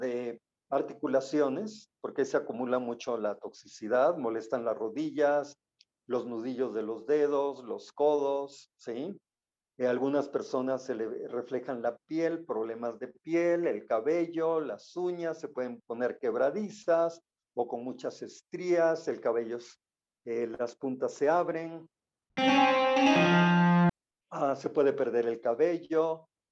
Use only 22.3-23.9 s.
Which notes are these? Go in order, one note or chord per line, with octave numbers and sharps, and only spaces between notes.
C4
C#4
C4
C#4
D#4
F3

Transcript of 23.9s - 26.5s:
ah, se puede perder el cabello,